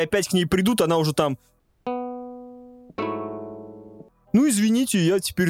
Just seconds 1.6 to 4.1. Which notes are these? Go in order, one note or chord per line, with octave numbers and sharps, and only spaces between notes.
B3
G#2 F#3 A3 E4 F#4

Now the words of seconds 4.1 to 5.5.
ну, извините, я теперь